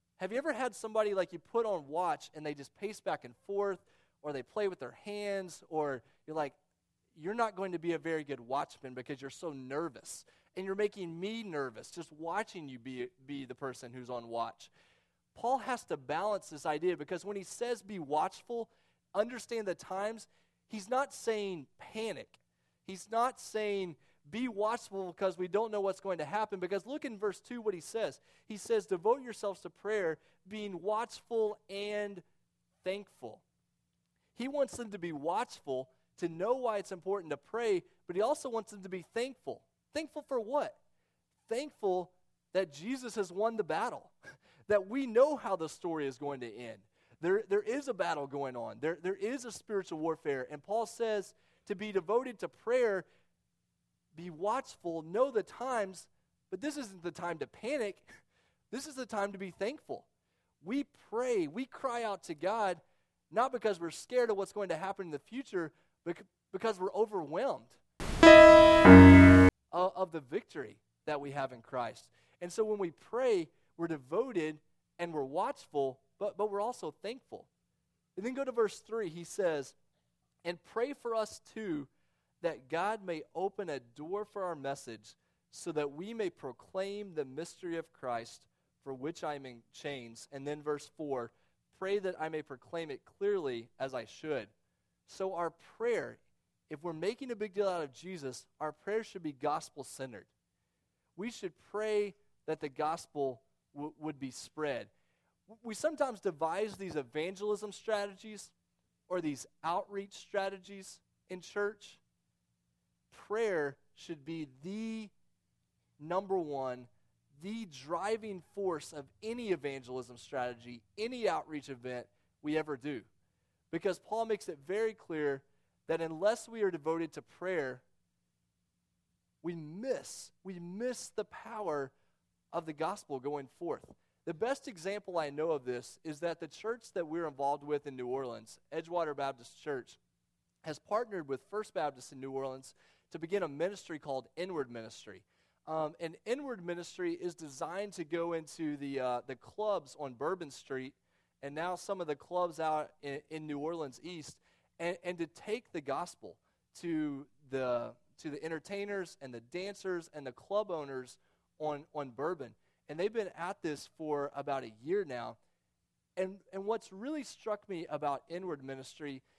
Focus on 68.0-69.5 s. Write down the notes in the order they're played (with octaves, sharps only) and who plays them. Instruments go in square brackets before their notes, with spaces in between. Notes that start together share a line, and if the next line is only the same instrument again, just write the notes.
[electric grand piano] E4 D#5
[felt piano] F#2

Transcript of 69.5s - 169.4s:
of the victory that we have in Christ. And so when we pray, we're devoted and we're watchful, but, but we're also thankful. And then go to verse 3. He says, And pray for us too, that God may open a door for our message, so that we may proclaim the mystery of Christ, for which I am in chains. And then verse 4 Pray that I may proclaim it clearly as I should. So our prayer if we're making a big deal out of Jesus, our prayer should be gospel centered. We should pray that the gospel w- would be spread. We sometimes devise these evangelism strategies or these outreach strategies in church. Prayer should be the number one, the driving force of any evangelism strategy, any outreach event we ever do. Because Paul makes it very clear that unless we are devoted to prayer, we miss, we miss the power of the gospel going forth. The best example I know of this is that the church that we're involved with in New Orleans, Edgewater Baptist Church, has partnered with First Baptist in New Orleans to begin a ministry called Inward Ministry. Um, and Inward Ministry is designed to go into the, uh, the clubs on Bourbon Street and now some of the clubs out in, in New Orleans East and, and to take the gospel to the, to the entertainers and the dancers and the club owners on, on Bourbon. And they've been at this for about a year now. And, and what's really struck me about inward ministry